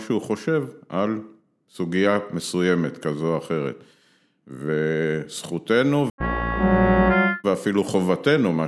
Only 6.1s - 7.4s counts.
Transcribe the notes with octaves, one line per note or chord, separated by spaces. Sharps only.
A#1 C#4
F#3 G3
F4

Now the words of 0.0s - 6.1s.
שהוא חושב על סוגיה מסוימת כזו או אחרת. וזכותנו